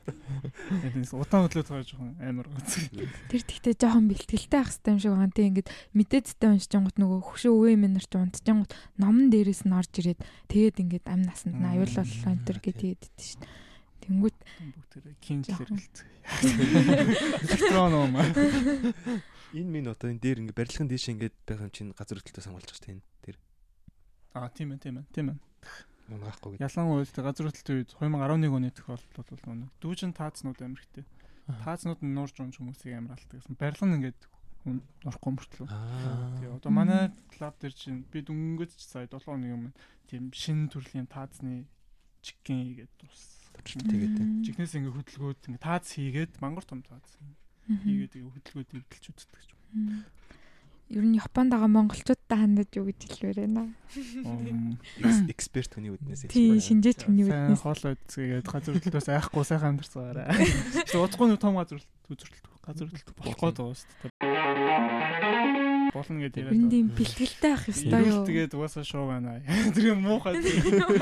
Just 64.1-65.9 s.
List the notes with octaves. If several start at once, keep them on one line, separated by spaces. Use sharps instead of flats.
C#3
D#3
C#3
C#3
D#3
A#2
A#2
D#3
E3
G#3
A#3
C#4
C#4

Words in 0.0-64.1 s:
Тэгээд удаан хөдлөөд байгаа жоохон амар гоц. Тэр тэгтээ жоохон бэлтгэлтэй ах хэвээр юм шиг байгаа. Тэг ингээд мэдээдтэй уншижангууд нөгөө хөшөө өвөө минь нар ч унтжангууд номон дээрээс нь орж ирээд тэгээд ингээд ам насанд нь аюул боллоо энэ төр гэдэг идэв шүү дээ. Тэнгүүт Бүгд тэр кинжлэр гэлцээ. Электрон юм аа. Энэ минь одоо энэ дээр ингээ барилгын дээш ингээд байгаа юм чинь газар хөдлөлтөө самгалж байгаа шүү дээ. Тэр Аа тийм ээ тийм ээ тийм ээ. Мунгаахгүй гэдэг. Ялангуяа тэр газар хөдлөлтийн үед 2011 оны тохиолдолд бол нөгөө дүүжин таацнууд амирхтэй. Таацнууд нь нуурж унж хүмүүсийг амар алддаг гэсэн. Барилга нь ингээд нурахгүй мөртлөө. Тэгээ одоо манай лаб дээр чинь би дөнгөж ч сая 7 оны өмнө тийм шинэ төрлийн таацны чикен хийгээд тус. Тэгээд Чихнээс ингээ хөдөлгөөд ингээ таац хийгээд мангар том таац хийгээд хөдөлгөөд эвдэлж үздэг ч юм. Ер нь Японд байгаа монголчуудтай хандаж юу гэж хэлвэр байна. Эксперт хүний үднээс Тийм шинжээч хүний үднээс. хоол үзгээд газар хөдлөлтөөс айхгүй сайхан удахгүй нэг том газар үзүүлэлт газар хөдлөлт болох гээд байгаа шүү дээ.